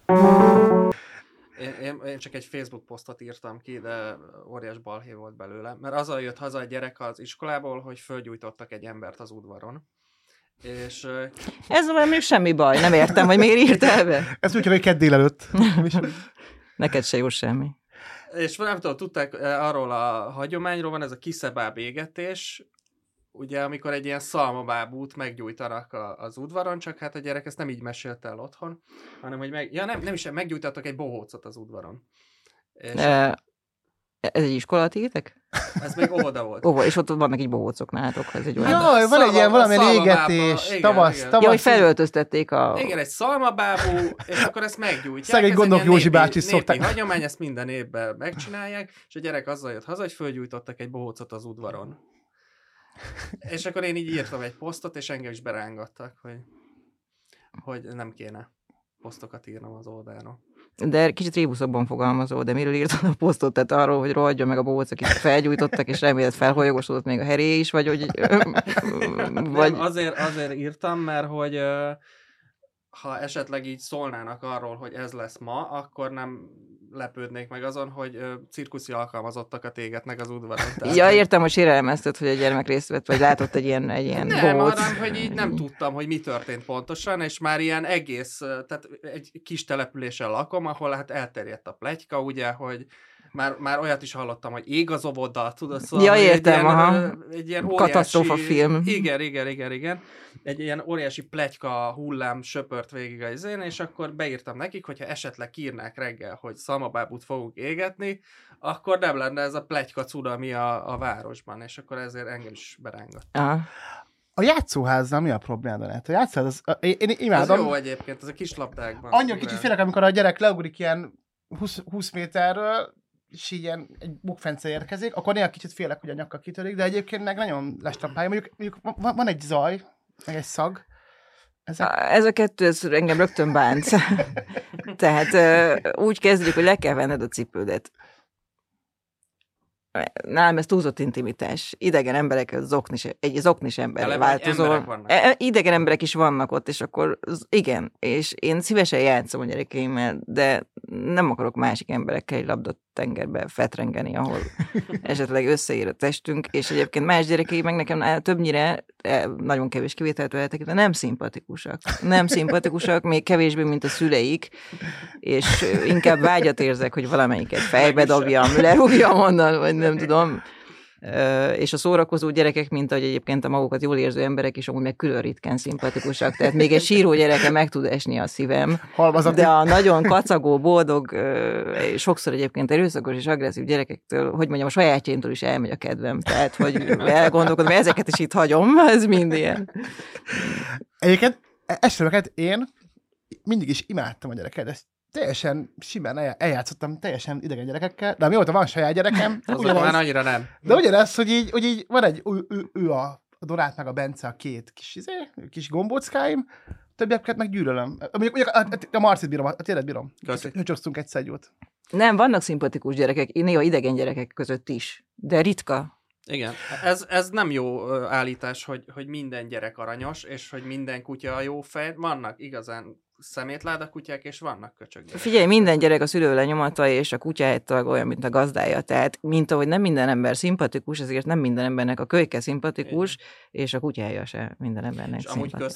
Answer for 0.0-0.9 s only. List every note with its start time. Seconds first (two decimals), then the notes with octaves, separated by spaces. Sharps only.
0.09 F#3
0.17 G3
0.24 F#3
0.40 A3
0.55 A3
0.70 F#3